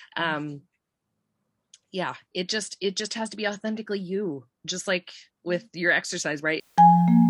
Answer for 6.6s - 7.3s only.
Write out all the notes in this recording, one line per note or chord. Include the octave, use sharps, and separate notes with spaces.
F3 G#5
A#3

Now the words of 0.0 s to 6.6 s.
Um, yeah, it just it just has to be authentically you. Just like with your exercise, right?